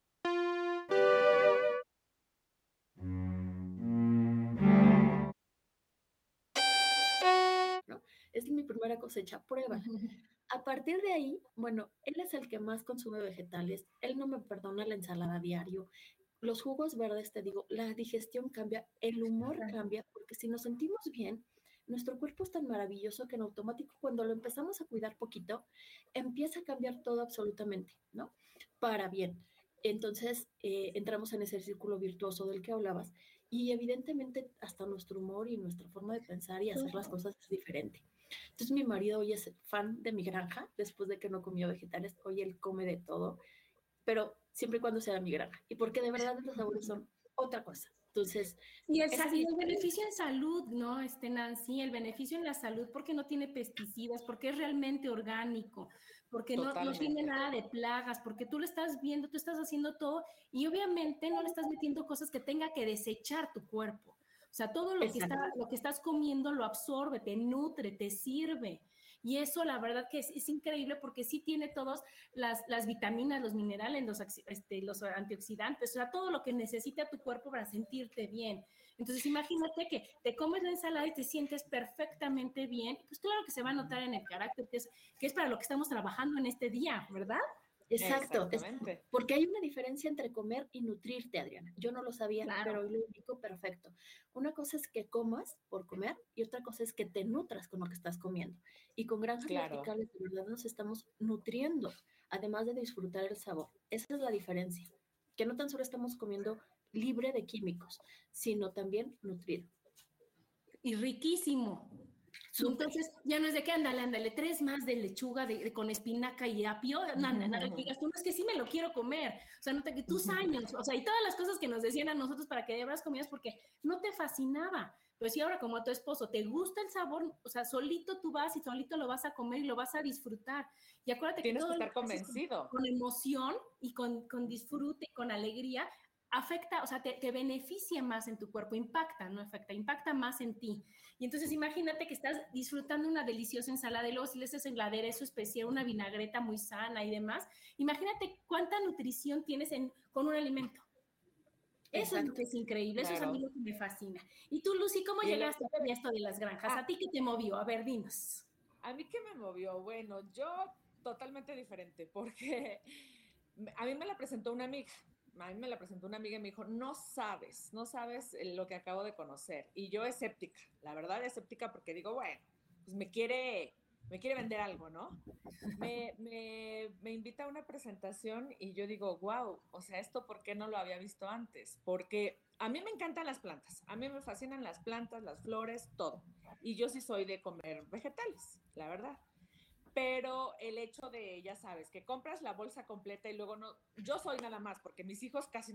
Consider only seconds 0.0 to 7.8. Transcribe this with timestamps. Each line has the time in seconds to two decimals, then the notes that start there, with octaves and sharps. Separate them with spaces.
0.25 F4
0.91 G4 B4 D5
2.99 F#2
3.80 A#2
4.57 D2 G3
6.56 G5
7.23 F#4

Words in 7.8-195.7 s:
¿no? Es de mi primera cosecha, prueba. A partir de ahí, bueno, él es el que más consume vegetales, él no me perdona la ensalada diario, los jugos verdes, te digo, la digestión cambia, el humor cambia, porque si nos sentimos bien, nuestro cuerpo es tan maravilloso que en automático cuando lo empezamos a cuidar poquito, empieza a cambiar todo absolutamente, ¿no? Para bien. Entonces, eh, entramos en ese círculo virtuoso del que hablabas y evidentemente hasta nuestro humor y nuestra forma de pensar y hacer las cosas es diferente. Entonces mi marido hoy es fan de mi granja, después de que no comió vegetales, hoy él come de todo, pero siempre y cuando sea de mi granja. Y porque de verdad los sabores son otra cosa. Entonces. Y el, beneficio en salud, ¿no? Este, Nancy, el beneficio en la salud porque no tiene pesticidas, porque es realmente orgánico, porque no, no, tiene nada de plagas, porque tú lo estás viendo, tú estás haciendo todo y obviamente no le estás metiendo cosas que tenga que desechar tu cuerpo. O sea, todo lo que, está, lo que estás comiendo lo absorbe, te nutre, te sirve. Y eso la verdad que es, increíble porque sí tiene todas las, vitaminas, los minerales, los, este, los antioxidantes, o sea, todo lo que necesita tu cuerpo para sentirte bien. Entonces imagínate que te comes la ensalada y te sientes perfectamente bien, pues claro que se va a notar en el carácter, que es, que es para lo que estamos trabajando en este día, ¿verdad? Exacto, porque hay una diferencia entre comer y nutrirte, Adriana. Yo no lo sabía, pero hoy lo indico perfecto. Una cosa es que comas por comer y otra cosa es que te nutras con lo que estás comiendo. Y con granjas verticales de verdad nos estamos nutriendo, además de disfrutar el sabor. Esa es la diferencia, que no tan solo estamos comiendo libre de químicos, sino también nutrido. Y riquísimo. Entonces, ya no es de que ándale, ándale, tres más de lechuga de, con espinaca y apio, nada, nada, digas tú, no es que sí me lo quiero comer, o sea, no te que tus años, o sea, y todas las cosas que nos decían a nosotros para que de verdad comías porque no te fascinaba. Pues si ahora como a tu esposo te gusta el sabor, o sea, solito tú vas y solito lo vas a comer y lo vas a disfrutar. Y acuérdate Tienes que todo que estar convencido. Con, emoción y con, con disfrute y con alegría, afecta, o sea, te, beneficia más en tu cuerpo, impacta, no afecta, impacta más en ti. Y entonces imagínate que estás disfrutando una deliciosa ensalada y luego si le haces en eso especial, una vinagreta muy sana y demás, imagínate cuánta nutrición tienes en, con un alimento. Eso es lo que es increíble, eso es a mí lo que me fascina. Y tú, Lucy, ¿cómo llegaste a esto de las granjas? ¿A ah. ti qué te movió? A ver, dinos. A mí qué me movió, bueno, yo totalmente diferente, porque a mí me la presentó una amiga a mí me la presentó una amiga y me dijo, no sabes, no sabes lo que acabo de conocer. Y yo escéptica, la verdad escéptica porque digo, bueno, pues me quiere, me quiere vender algo, ¿no? Me, me, invita a una presentación y yo digo, wow, o sea, esto por qué no lo había visto antes? Porque a mí me encantan las plantas, a mí me fascinan las plantas, las flores, todo. Y yo sí soy de comer vegetales, la verdad pero el hecho de, ya sabes, que compras la bolsa completa y luego no, yo soy nada más, porque mis hijos casi